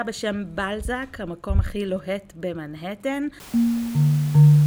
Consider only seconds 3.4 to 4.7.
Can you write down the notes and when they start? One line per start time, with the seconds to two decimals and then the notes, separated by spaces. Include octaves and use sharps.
3.54 A#3
3.95 D3
4.35 D3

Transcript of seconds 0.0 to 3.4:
בשם בלזק, המקום הכי לוהט במנהטן,